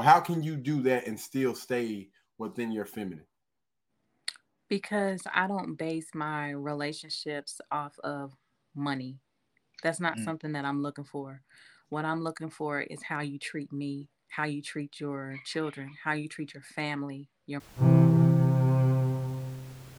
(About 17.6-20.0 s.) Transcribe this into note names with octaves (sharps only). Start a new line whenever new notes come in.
C3 E3
C3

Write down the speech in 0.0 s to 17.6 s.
how can you do that and still stay within your feminine? because I don't base my relationships off of money. That's not mm. something that I'm looking for. What I'm looking for is how you treat me, how you treat your children, how you treat your family, your